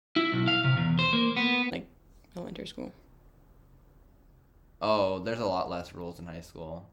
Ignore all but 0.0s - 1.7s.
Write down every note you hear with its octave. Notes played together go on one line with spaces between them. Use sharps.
E4
B1
F5
C3
E2
C5
A#3
B3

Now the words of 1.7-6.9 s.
like elementary school? Oh, there's a lot less rules in high school.